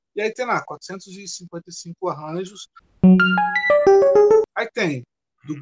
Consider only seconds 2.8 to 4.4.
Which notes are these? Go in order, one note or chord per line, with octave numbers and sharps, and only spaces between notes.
F#3
F6
G#5
B6
D5
G4
C#5
G#4
A4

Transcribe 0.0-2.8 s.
E aí tem lá 455 arranjos.